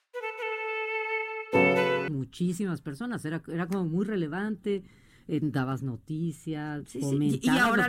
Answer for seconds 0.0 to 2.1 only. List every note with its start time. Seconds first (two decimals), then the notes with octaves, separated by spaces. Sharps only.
0.14 B4
0.22 A4
0.38 B4
0.42 A4
1.52 C#3 F#3 B3 A4
1.76 B4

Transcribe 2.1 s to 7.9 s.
muchísimas personas, era, era como muy relevante, dabas noticias, sí, y, ahora